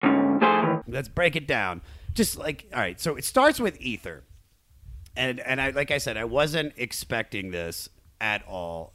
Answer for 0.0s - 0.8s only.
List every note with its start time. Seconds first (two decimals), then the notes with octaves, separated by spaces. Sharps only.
0.03 D2 G#2 C#4
0.41 F2 A3 G#4 C5 G#5 C6
0.62 A2 D#3 E3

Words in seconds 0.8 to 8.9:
Let's break it down. Just like all right, so it starts with Ether, and and I like I said, I wasn't expecting this at all.